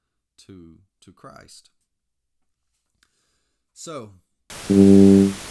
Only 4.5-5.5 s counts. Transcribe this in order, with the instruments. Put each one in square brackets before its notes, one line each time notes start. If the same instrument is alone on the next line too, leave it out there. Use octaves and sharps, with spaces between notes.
[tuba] G2